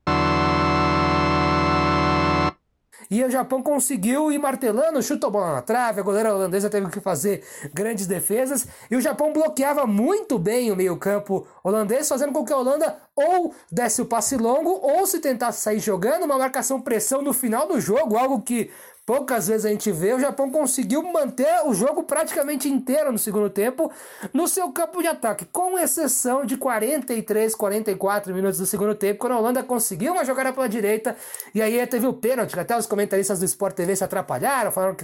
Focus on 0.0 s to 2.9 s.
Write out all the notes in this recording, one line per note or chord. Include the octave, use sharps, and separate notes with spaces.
E2 D3 F#3 C6 E6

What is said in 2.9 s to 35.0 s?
E o Japão conseguiu ir martelando, chutou a bola na trave, a goleira holandesa teve que fazer grandes defesas. E o Japão bloqueava muito bem o meio-campo holandês, fazendo com que a Holanda ou desse o passe longo ou se tentasse sair jogando, uma marcação pressão no final do jogo, algo que poucas vezes a gente vê, o Japão conseguiu manter o jogo praticamente inteiro no segundo tempo no seu campo de ataque, com exceção de 43, 44 minutos do segundo tempo, quando a Holanda conseguiu uma jogada pela direita e aí teve o pênalti, até os comentaristas do Sport TV se atrapalharam, falaram que